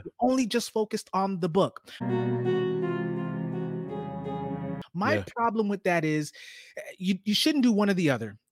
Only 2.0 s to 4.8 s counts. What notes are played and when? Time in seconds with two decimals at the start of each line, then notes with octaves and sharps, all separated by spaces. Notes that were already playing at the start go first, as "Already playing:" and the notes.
Already playing: B2 G3 A#3
2.09 F#4
2.45 C3 E3 G#3 F#4
2.82 F4
3.16 F4
3.53 F#4
3.88 F2 C#3 E3 G3 G#4
4.24 G#4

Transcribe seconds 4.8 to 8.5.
My yeah. problem with that is eh, you, you shouldn't do one or the other.